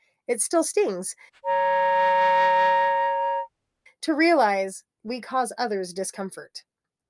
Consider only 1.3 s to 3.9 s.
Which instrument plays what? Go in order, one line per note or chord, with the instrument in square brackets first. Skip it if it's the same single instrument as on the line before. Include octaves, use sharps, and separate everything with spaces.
[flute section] C#5 A#5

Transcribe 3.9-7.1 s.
to realize we cause others discomfort